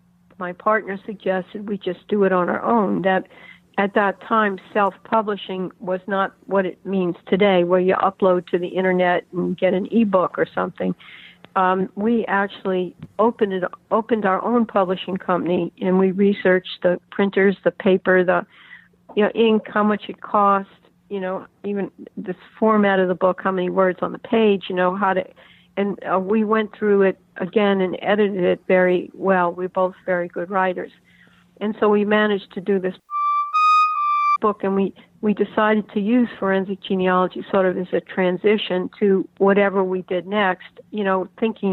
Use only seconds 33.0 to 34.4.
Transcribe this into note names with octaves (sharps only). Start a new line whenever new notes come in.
D6
D#6
D6